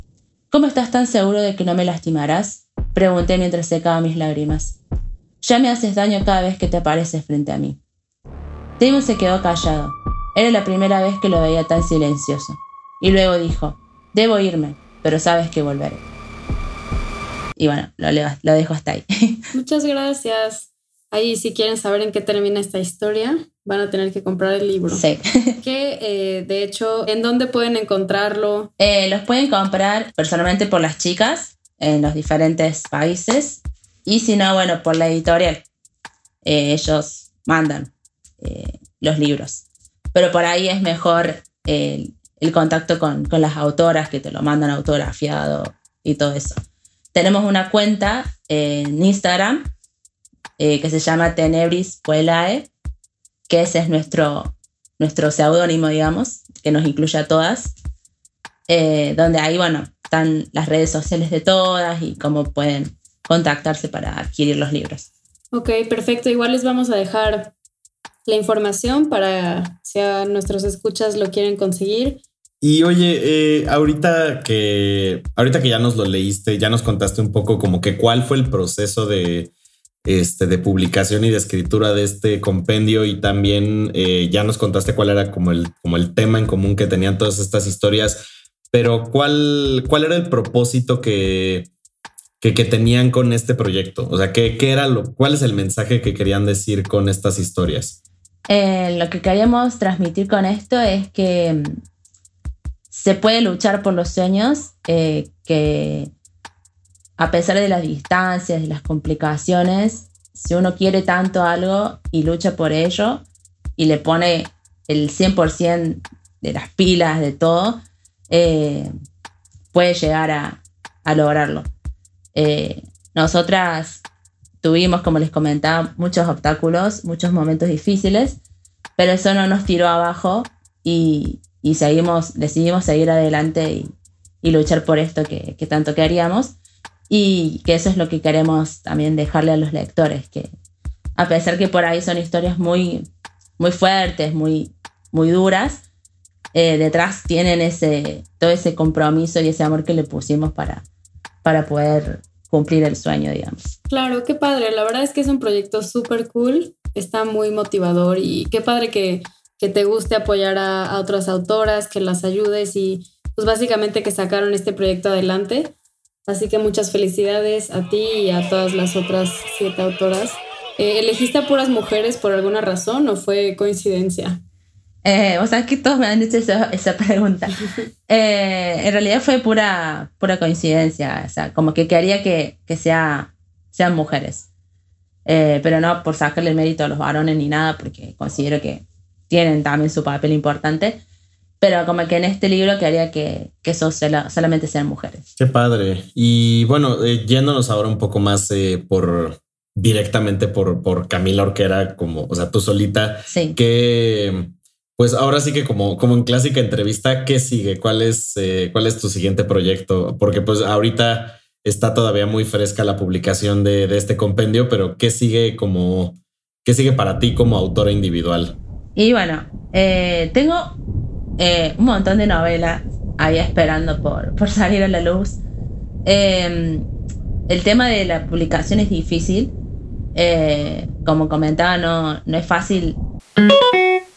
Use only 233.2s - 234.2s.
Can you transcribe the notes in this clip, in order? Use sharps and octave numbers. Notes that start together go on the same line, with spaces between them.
G#3
C#5
B4
F#4